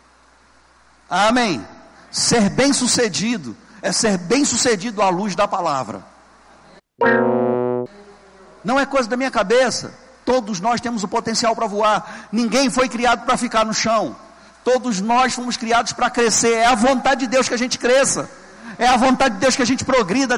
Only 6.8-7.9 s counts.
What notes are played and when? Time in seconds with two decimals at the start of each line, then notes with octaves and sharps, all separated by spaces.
7.01 B2 A#3 C4 A#4